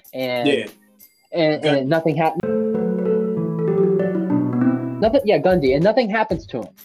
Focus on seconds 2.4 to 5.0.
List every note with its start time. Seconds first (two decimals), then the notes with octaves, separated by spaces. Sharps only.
2.43 A3 C5
2.74 F#3 B4
2.99 B4
3.05 A3 A4
3.37 E3
3.59 A4
3.68 F#3 G4
3.78 G4
3.83 F#4
3.99 F#3 D5
4.15 E4
4.30 B2 D4
4.53 B3
4.61 C4 E4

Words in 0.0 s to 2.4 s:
and yeah. and, and nothing happened.